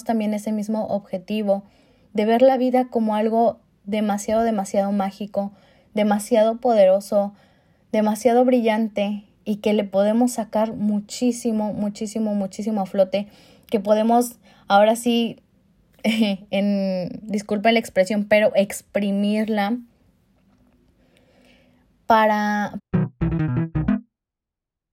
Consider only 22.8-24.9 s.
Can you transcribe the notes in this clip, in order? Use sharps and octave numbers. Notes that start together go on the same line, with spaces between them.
B2 D#3 F#3
B1 E3
E3
D#3
B2
E3
B1 D#3
G#3 B3